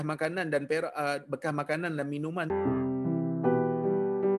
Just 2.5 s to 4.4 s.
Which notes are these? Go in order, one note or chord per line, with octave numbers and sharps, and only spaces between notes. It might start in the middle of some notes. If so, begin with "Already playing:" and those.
Already playing: F2 G3 G4
C3
E3
B2 G4 B4
G3
G3